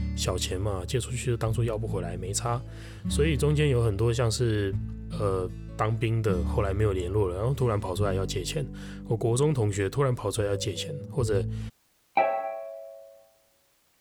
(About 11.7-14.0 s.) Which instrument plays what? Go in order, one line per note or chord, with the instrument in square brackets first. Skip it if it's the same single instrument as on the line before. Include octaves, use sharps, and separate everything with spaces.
[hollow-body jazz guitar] C#5 D5 E5 G5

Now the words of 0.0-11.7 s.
小钱嘛，借出去就当初要不回来，没差。所以中间有很多像是呃当兵的，后来没有联络了，然后突然跑出来要借钱；我国中同学突然跑出来要借钱，或者